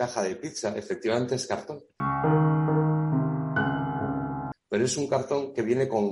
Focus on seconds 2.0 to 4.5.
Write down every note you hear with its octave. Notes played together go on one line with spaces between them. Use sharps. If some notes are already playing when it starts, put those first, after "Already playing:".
Already playing: C#2 C#6
D#3
D#3
C3
C#2 F#6
C#2